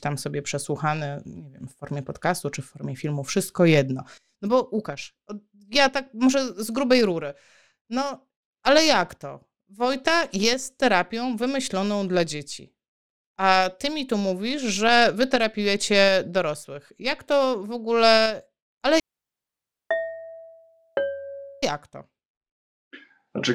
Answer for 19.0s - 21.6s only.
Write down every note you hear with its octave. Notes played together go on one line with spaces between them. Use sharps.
E5
C#5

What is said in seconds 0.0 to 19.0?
tam sobie przesłuchany, nie wiem, w formie podcastu czy w formie filmu, wszystko jedno. No bo Łukasz, ja tak może z grubej rury, no ale jak to? Wojta jest terapią wymyśloną dla dzieci. A ty mi tu mówisz, że wy terapiujecie dorosłych. Jak to w ogóle, ale